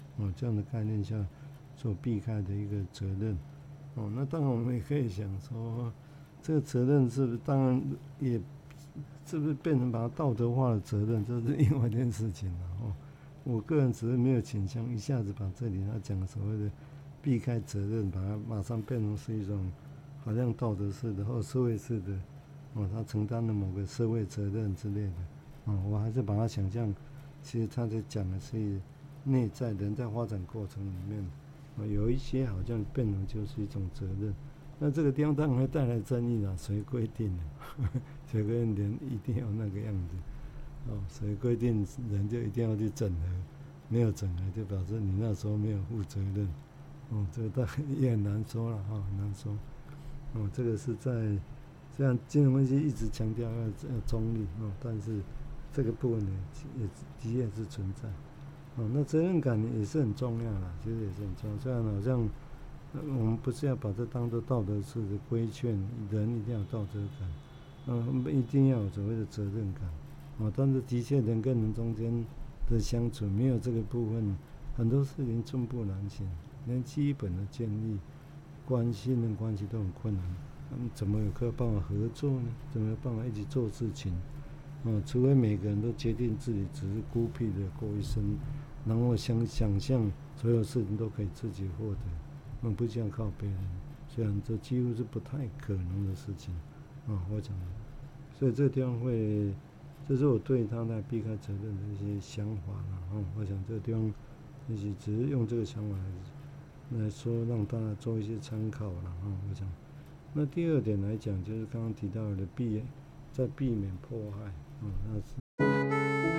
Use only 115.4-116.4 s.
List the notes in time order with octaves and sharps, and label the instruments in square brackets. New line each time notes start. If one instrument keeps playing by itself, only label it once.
[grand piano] C#3 G#3 C#4 G#4 [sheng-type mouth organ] B4
[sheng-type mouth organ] A4
[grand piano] E3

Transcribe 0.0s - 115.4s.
哦这样的概念下。所避开的一个责任，哦，那当然我们也可以想说，这个责任是不是当然也是不是变成把它道德化的责任，这是另外一件事情了哦。我个人只是没有倾向一下子把这里他讲的所谓的避开责任，把它马上变成是一种好像道德式的或社会式的哦，他承担了某个社会责任之类的哦，我还是把它想象，其实他在讲的是内在人在发展过程里面，哦，有一些好像变成就是一种责任。那这个地方当然会带来争议了，谁规定的？谁规定人一定要那个样子？哦，谁规定人就一定要去整合？没有整合就表示你那时候没有负责任。哦，这个当然也很难说了哈，很难说。哦，这个是在虽然金融分析一直强调要要中立哦，但是这个部分呢也的确是存在。哦，那责任感也是很重要啦，其实也是很重要。虽然好像。我们不是要把这当做道德式的规劝，人一定要有道德感，嗯，一定要有所谓的责任感，哦，但是的确人跟人中间的相处没有这个部分，很多事情寸步难行，连基本的建立关系、信任关系都很困难，那么怎么有可办法合作呢？怎么有办法一起做事情？啊，除非每个人都决定自己只是孤僻的过一生，然后想想象所有事情都可以自己获得。我们不需要靠别人，虽然这几乎是不太可能的事情，啊，我讲，所以这个地方会，这是我对他来避开责任的一些想法了，啊，我想这个地方，也许只是用这个想法来说，让大家做一些参考了，啊，我想，那第二点来讲，就是刚刚提到的避，在避免迫害，啊，那是